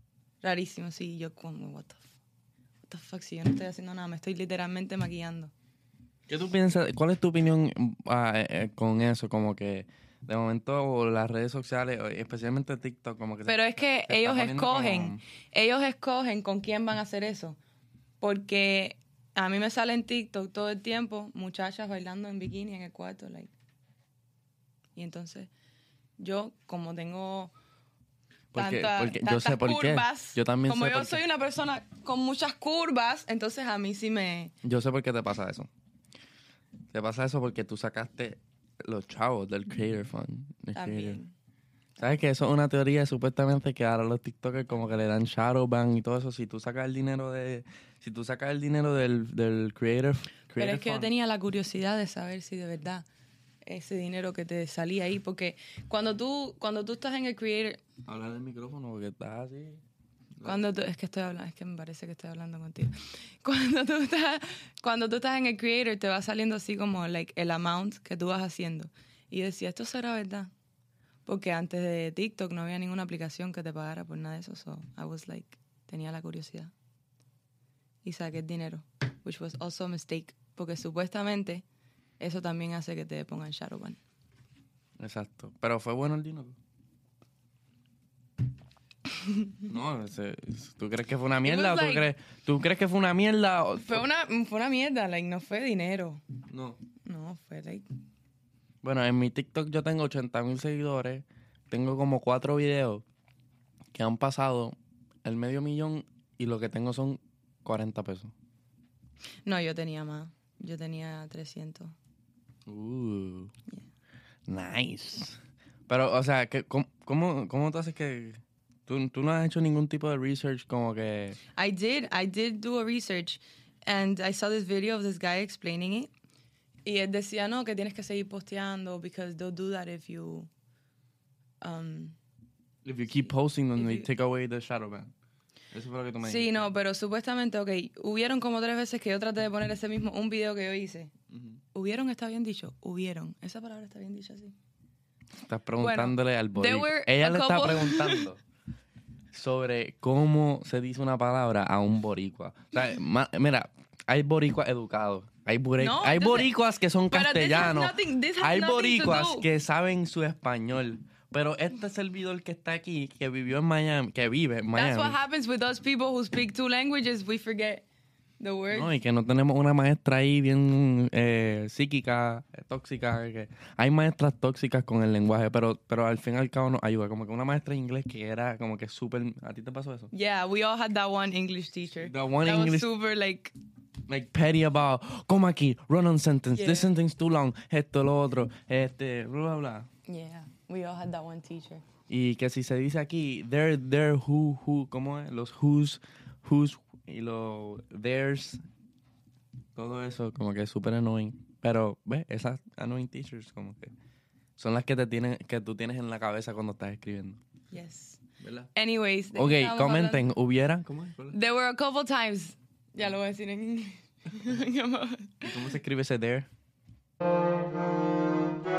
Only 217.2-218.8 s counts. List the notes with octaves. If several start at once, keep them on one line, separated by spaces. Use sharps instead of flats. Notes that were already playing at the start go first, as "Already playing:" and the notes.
Already playing: D#3 F3
D#3 F3
E3 F#3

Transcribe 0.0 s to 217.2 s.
Rarísimo, sí. Yo como, what the, what the fuck, si yo no estoy haciendo nada, me estoy literalmente maquillando. ¿Qué tú piensas? ¿Cuál es tu opinión eh, con eso? Como que de momento las redes sociales, especialmente TikTok, como que... se- Pero es que se ellos escogen, como- ellos escogen con quién van a hacer eso. Porque a mí me sale en TikTok todo el tiempo muchachas bailando en bikini en el cuarto, like. Y entonces yo como tengo Porque- tanta- porque yo tantas sé por qué. curvas, Yo también como sé yo por qué. soy una persona con muchas curvas, entonces a mí sí me Yo sé por qué te pasa eso. Te pasa eso porque tú sacaste los chavos del Creator Fund. del Creator. también. ¿Sabes que Eso es una teoría supuestamente que ahora los TikTokers como que le dan shadowban y todo eso. Si tú sacas el dinero de... Si tú sacas el dinero del, del Creator, Pero es que yo tenía la curiosidad de saber si de verdad ese dinero que te salía ahí, porque cuando tú, cuando tú estás en el creator, Habla del micrófono porque estás así. Cuando tú, es que estoy hablando, es que me parece que estoy hablando contigo. Cuando tú estás, cuando tú estás en el creator te va saliendo así como like el amount que tú vas haciendo. Y decía, esto será verdad. Porque antes de TikTok no había ninguna aplicación que te pagara por nada de eso. So I was like, tenía la curiosidad. Y saqué el dinero, which was also a mistake. Porque supuestamente eso también hace que te pongan shadowban. Exacto. Pero fue bueno el dinero. No, ese- ¿tú crees que fue una mierda tú like- crees, tú crees que fue una mierda? Fue una, fue una mierda, like, no fue dinero. No. No, fue like, Bueno, en mi TikTok yo tengo 80 mil seguidores. Tengo como cuatro videos que han pasado el medio millón y lo que tengo son 40 pesos. No, yo tenía más. Yo tenía 300. Uh, nice. Pero, o sea, que, ¿cómo, cómo, cómo tú haces que... Tú, tú no has hecho ningún tipo de research como que... I did. I did do a research. And I saw this video of this guy explaining it. Y él decía, no, que tienes que seguir posteando because they'll do that if you... Um, If you keep posting them, If they you- take away the shadow ban. Eso fue lo que tú me sí, dijiste. no, pero supuestamente, ok, hubieron como tres veces que yo traté de poner ese mismo, un video que yo hice. Ujú. ¿Hubieron está bien dicho? Hubieron. Esa palabra está bien dicha así. Estás preguntándole al were Ella le está couple- preguntando sobre cómo se dice una palabra a un boricua. O sea, ma- mira, hay boricuas educados. Hay, bore- No, hay this is- boricuas que son castellanos. nothing- hay boricuas que saben su español. Pero este servidor que está aquí, que vivió en Miami, que vive en That's what Miami. happens with those people who speak two languages. We forget the words. No, y que no tenemos una maestra ahí bien eh, psíquica, tóxica. Que hay maestras tóxicas con el lenguaje, pero, pero al fin y al cabo nos ayuda. Como que una maestra de inglés que era como que súper... ¿A ti te pasó eso? Yeah, we all had that one English teacher. The one that English- was super like Like petty about, como aquí, run on sentence, Yeah. this sentence too long, esto, lo otro, este, bla, bla, bla. yeah, we all had that one teacher. Y que si se dice aquí, there, there, who, who, ¿cómo es? Los who's, who's y los theirs, todo eso como que es súper annoying. Pero, ¿ves? Esas annoying teachers como que son las que te tienen, que tú tienes en la cabeza cuando estás escribiendo. Yes. ¿Verdad? Anyways, ¿de qué Ok, comenten, hablando? ¿hubiera? ¿Cómo es? There were a couple times. Ya lo voy a decir en inglés. ¿Y ¿Cómo se escribe ese there?